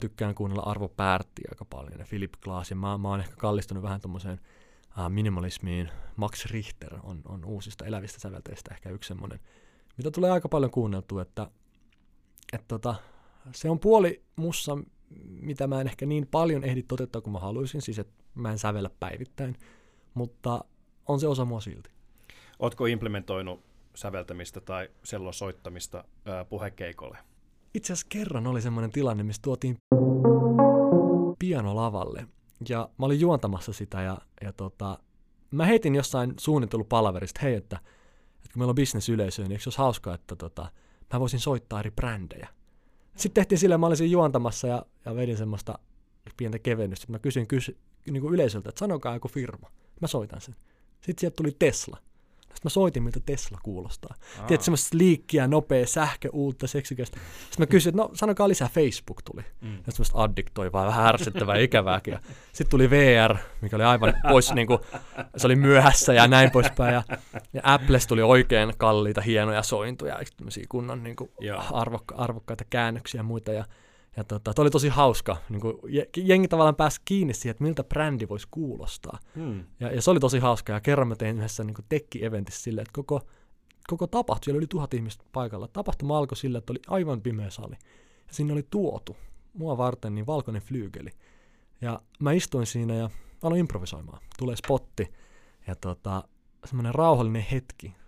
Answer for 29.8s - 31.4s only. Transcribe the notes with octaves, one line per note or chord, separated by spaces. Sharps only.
C3
A#3
C#4
F3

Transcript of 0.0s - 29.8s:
tykkään kuunnella Arvo Päärttiä aika paljon ja Philip Glass ja mä, mä oon ehkä kallistunut vähän tommoseen ää, minimalismiin. Max Richter on, on uusista elävistä sävelteistä ehkä yksi semmoinen, mitä tulee aika paljon kuunneltua, että, että tota, se on puoli mussa, mitä mä en ehkä niin paljon ehdi toteuttaa kuin mä haluaisin, siis että mä en sävellä päivittäin, mutta on se osa mua silti. Ootko implementoinut säveltämistä tai sellon soittamista puhekeikolle? Itse asiassa kerran oli semmoinen tilanne, missä tuotiin